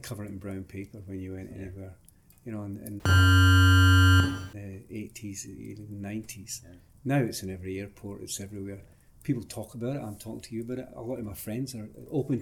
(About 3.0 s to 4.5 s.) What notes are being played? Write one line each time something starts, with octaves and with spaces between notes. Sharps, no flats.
F#2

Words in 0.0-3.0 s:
cover it in brown paper when you went anywhere. You know, in, in